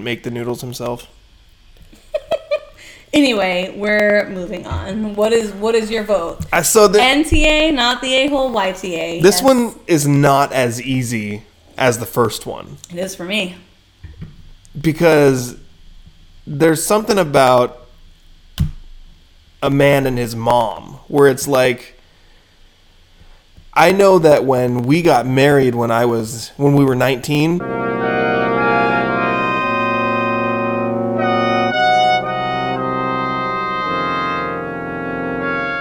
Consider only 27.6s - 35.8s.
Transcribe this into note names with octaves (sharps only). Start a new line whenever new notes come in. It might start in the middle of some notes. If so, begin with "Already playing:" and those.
Already playing: C2 A#2 F#3 A#3
D#5 F#5
F5 G#5
C5 D#5
A#2 F#3 C4
D#5 F#5
C2 C3 F#3 D#5 F#5
D#5 F#5
C5 D#5
F2 C3 D#3 A#3 C#4
C#5 F5